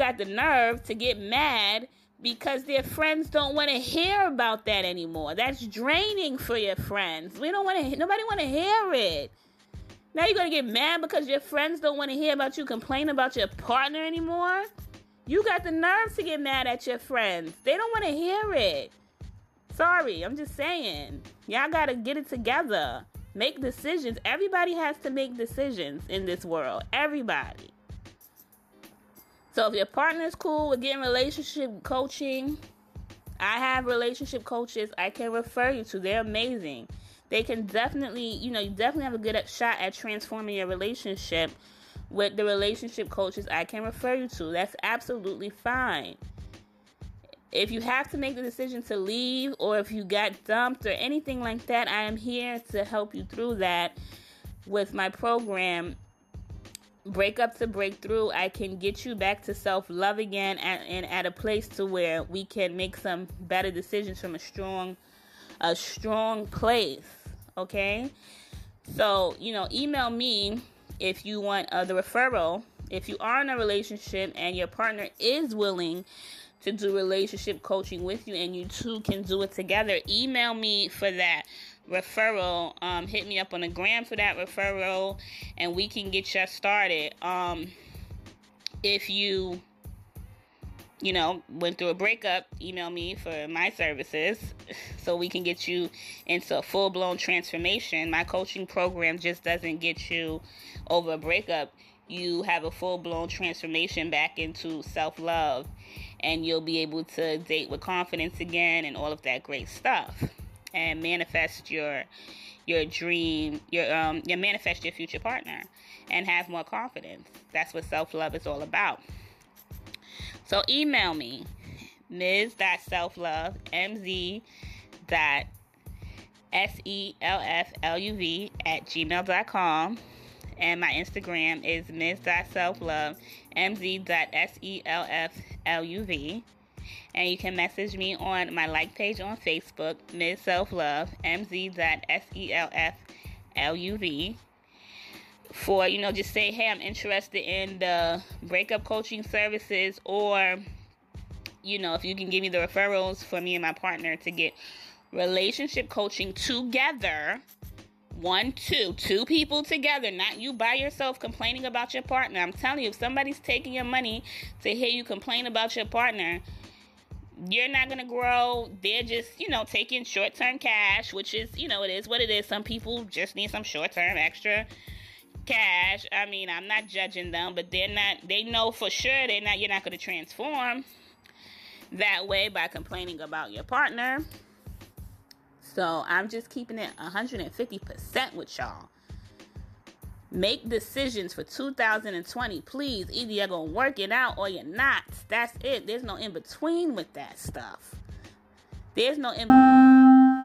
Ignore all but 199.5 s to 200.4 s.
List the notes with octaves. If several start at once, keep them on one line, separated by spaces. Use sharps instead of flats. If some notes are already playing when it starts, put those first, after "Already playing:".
Already playing: C4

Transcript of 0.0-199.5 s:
got the nerve to get mad because their friends don't want to hear about that anymore. That's draining for your friends. We don't want to nobody want to hear it. Now you're going to get mad because your friends don't want to hear about you complain about your partner anymore? You got the nerve to get mad at your friends. They don't want to hear it. Sorry, I'm just saying. Y'all got to get it together. Make decisions. Everybody has to make decisions in this world. Everybody. So if your partner's cool with getting relationship coaching, I have relationship coaches I can refer you to. They're amazing. They can definitely, you know, you definitely have a good shot at transforming your relationship with the relationship coaches I can refer you to. That's absolutely fine. If you have to make the decision to leave or if you got dumped or anything like that, I am here to help you through that with my program breakup to breakthrough i can get you back to self-love again and, and at a place to where we can make some better decisions from a strong a strong place okay so you know email me if you want uh, the referral, if you are in a relationship and your partner is willing to do relationship coaching with you and you two can do it together, email me for that referral. Um, hit me up on the gram for that referral and we can get you started. Um, if you you know, went through a breakup, email me for my services so we can get you into a full blown transformation. My coaching program just doesn't get you over a breakup. You have a full blown transformation back into self love, and you'll be able to date with confidence again and all of that great stuff and manifest your your dream your um your manifest your future partner and have more confidence that's what self-love is all about so email me, ms.selflove, mz dot s-e-l-f-l-u-v at gmail.com and my instagram is ms.selflove mz.selfluv and you can message me on my like page on facebook ms self love mz.selfluv for you know just say hey i'm interested in the breakup coaching services or you know if you can give me the referrals for me and my partner to get relationship coaching together one two two people together not you by yourself complaining about your partner i'm telling you if somebody's taking your money to hear you complain about your partner you're not going to grow. They're just, you know, taking short term cash, which is, you know, it is what it is. Some people just need some short term extra cash. I mean, I'm not judging them, but they're not, they know for sure they're not, you're not going to transform that way by complaining about your partner. So I'm just keeping it 150% with y'all. Make decisions for 2020. Please, either you're going to work it out or you're not. That's it. There's no in between with that stuff. There's no in